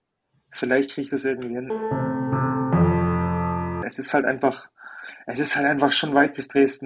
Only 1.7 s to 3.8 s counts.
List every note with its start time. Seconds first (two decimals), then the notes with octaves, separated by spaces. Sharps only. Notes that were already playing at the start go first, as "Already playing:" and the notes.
Already playing: A3
1.91 C3
2.32 C3
2.73 F2